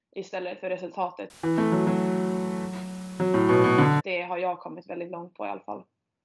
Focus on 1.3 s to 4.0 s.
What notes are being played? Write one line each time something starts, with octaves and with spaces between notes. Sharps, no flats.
E3
A3
F#3
F#3
F#3
A2
B2
B2
D3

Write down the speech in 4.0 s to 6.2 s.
Det har jag kommit väldigt långt på i alla fall.